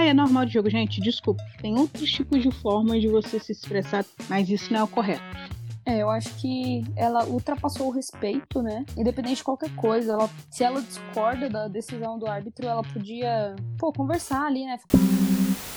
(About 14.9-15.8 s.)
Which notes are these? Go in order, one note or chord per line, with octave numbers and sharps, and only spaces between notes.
F#3 G3 C4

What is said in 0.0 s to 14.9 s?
é normal de jogo. Gente, desculpa, tem outros tipos de formas de você se expressar, mas isso não é o correto. É, eu acho que ela ultrapassou o respeito, né? Independente de qualquer coisa. Ela, se ela discorda da decisão do árbitro, ela podia, pô, conversar ali, né?